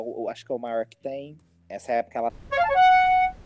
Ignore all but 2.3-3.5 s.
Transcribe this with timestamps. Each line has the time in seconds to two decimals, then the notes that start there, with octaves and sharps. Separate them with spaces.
2.52 C#5
2.58 F5
2.63 A5
2.69 C#5
2.75 F#5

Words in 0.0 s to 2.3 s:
o, acho que é o maior que tem. Essa época ela